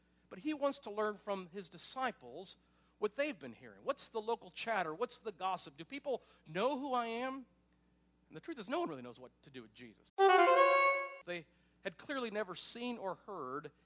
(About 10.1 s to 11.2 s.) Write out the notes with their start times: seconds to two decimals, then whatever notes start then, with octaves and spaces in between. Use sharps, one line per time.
10.20 G4
10.29 F#4
10.38 F4
10.47 C5
10.56 C#5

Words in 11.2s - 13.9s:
They had clearly never seen or heard